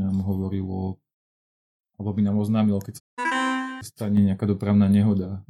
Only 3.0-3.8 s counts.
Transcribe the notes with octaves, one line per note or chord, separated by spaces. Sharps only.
B3
E4
C4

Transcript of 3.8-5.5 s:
sa stane nejaká dopravná nehoda